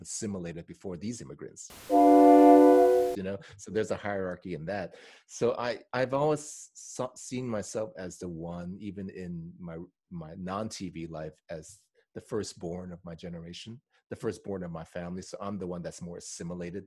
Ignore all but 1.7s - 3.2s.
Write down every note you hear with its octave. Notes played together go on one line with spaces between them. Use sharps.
D4 F#4 B4 F5